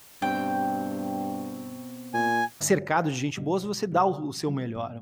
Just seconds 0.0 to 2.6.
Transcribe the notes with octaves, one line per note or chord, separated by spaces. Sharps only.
G2 B2 C4 G5
A#2 G#5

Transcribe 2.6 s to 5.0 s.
cercado de gente boa, você dá o, o seu melhor,